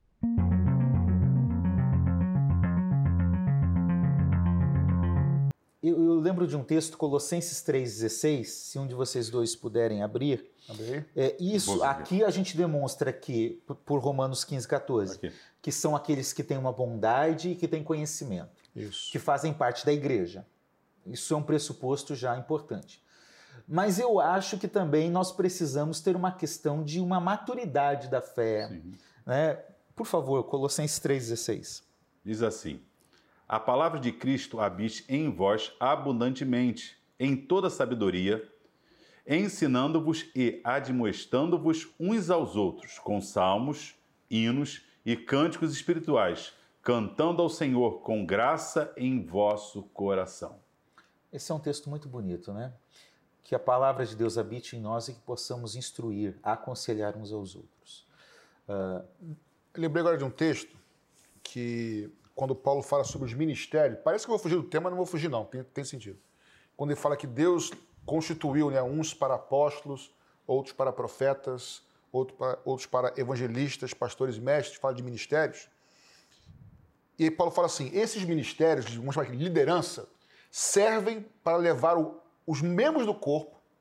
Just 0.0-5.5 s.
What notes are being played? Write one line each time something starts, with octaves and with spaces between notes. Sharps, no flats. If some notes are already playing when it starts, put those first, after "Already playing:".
A#3
F2
F#3
C3
A#3
F2
F#3
C3
A#3
F2
F#3
C3
F2
F2
F#3
C#3
F2
F2
F#3
C#3
F2
F2
F#3
C#3
F2
F2
F3
C#3
F2
F2
F3
C#3
F2
F2
F3
C#3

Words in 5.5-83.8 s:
eu, eu, lembro de um texto, Colossenses 3,16, se um de vocês dois puderem abrir. Abrir. É, isso, aqui a gente demonstra que, por Romanos 15, 14, aqui. que são aqueles que têm uma bondade e que têm conhecimento. Isso. Que fazem parte da igreja. Isso é um pressuposto já importante. Mas eu acho que também nós precisamos ter uma questão de uma maturidade da fé. Né? Por favor, Colossenses 3,16. Diz assim a palavra de Cristo habite em vós abundantemente, em toda sabedoria, ensinando-vos e admoestando-vos uns aos outros, com salmos, hinos e cânticos espirituais, cantando ao Senhor com graça em vosso coração. Esse é um texto muito bonito, né? Que a palavra de Deus habite em nós e que possamos instruir, aconselhar uns aos outros. Uh... lembrei agora de um texto que quando Paulo fala sobre os ministérios, parece que eu vou fugir do tema, mas não vou fugir não, tem, tem sentido. Quando ele fala que Deus constituiu né, uns para apóstolos, outros para profetas, outros para, outros para evangelistas, pastores e mestres, fala de ministérios. E Paulo fala assim, esses ministérios, vamos chamar aqui liderança, servem para levar o, os membros do corpo,